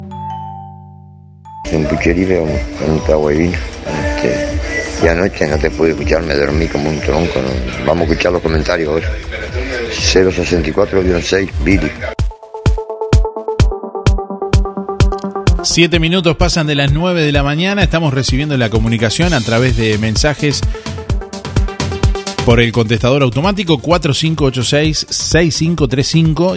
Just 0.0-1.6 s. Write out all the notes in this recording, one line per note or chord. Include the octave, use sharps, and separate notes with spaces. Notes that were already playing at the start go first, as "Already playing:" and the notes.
Already playing: F#2 D3 G3
A5
G5
A5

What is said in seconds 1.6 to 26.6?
a hacer un pucherito con, con un trago. Este, y anoche no te pude escuchar, me dormí como un tronco. Vamos a escuchar los comentarios ahora. 064-6, Billy. Siete minutos pasan de las 9 de la mañana. Estamos recibiendo la comunicación a través de mensajes por el contestador automático 4586-6535